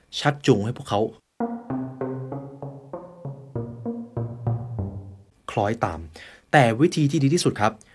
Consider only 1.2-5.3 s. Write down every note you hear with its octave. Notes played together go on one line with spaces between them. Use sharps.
A#3
C3
C3
C#3
C#3
F3
C#3
A#2
A#3
A#2
A#2
G2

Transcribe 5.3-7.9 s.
คล้อยตามแต่วิธีที่ดีที่สุดครับ